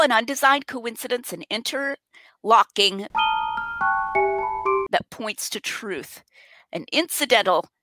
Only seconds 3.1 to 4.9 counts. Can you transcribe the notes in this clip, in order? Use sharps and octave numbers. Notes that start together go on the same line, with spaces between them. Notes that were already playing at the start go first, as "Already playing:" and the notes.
A5 A#5 D#6 F6 D#7 G7
F6
G5 A5 C#6 F#6
G4 E5 G#5 C#7
A5 B5
G4 C6 D6 D7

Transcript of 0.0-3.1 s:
an undesigned coincidence an interlocking